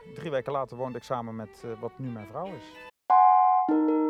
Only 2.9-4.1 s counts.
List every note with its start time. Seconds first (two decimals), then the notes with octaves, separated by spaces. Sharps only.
3.10 F#5 G#5 C6
3.69 D#4 A#4
3.88 A#4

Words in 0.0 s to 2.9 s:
drie weken later woonde ik samen met uh, wat nu mijn vrouw is.